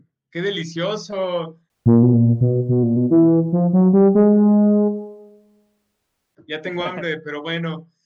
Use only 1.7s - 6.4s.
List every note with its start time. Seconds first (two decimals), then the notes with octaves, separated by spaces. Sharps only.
1.86 A#2
2.02 B2
2.13 A#2
2.41 B2
2.69 B2
2.83 A#2
2.96 B2
3.11 E3
3.52 F3
3.73 F#3
3.93 G3
4.15 G#3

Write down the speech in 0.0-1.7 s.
qué delicioso.